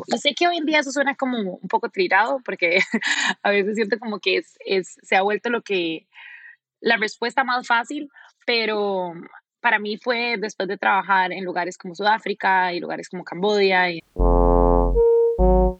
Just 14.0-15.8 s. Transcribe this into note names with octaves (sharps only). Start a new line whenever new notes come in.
F#1 F2
A#4
G#1 F#3